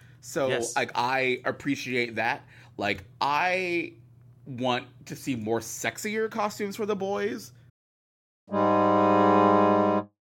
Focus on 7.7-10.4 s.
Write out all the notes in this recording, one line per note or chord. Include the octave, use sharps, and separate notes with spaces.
G#2 G3 G#3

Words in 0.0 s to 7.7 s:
so Yes. like I appreciate that. Like, I want to see more sexier costumes for the boys.